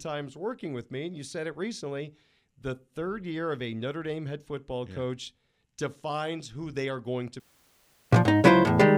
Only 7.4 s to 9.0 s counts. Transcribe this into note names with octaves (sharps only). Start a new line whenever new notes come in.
A#2 D3 F3
G#2 D#4
C#2 F#3 E4 F4 B4 C5
E2 A2
D#3 G3 G#3